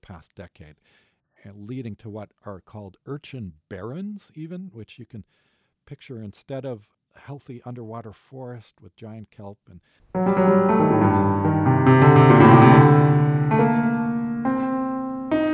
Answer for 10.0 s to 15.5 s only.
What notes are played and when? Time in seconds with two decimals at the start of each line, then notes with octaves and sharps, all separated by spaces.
10.15 F#3
10.26 G3
10.37 F#3
10.47 G3
10.69 A3
10.80 D#3
10.91 A2
11.01 G2
11.45 D#3
11.66 C3
11.86 C3
12.02 D3
12.16 C3
12.30 A#2
12.40 A2
12.51 C3
12.62 C3
12.72 D3
13.51 A3
13.59 A#3
14.45 C4
15.31 D#4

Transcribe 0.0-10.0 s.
past decade leading to what are called urchin barrens, even, which you can picture instead of healthy underwater forest with giant kelp and